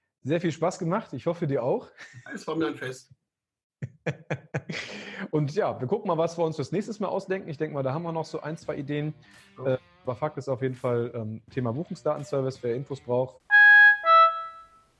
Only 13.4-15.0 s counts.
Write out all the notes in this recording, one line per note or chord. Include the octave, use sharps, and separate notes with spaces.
G#5
E5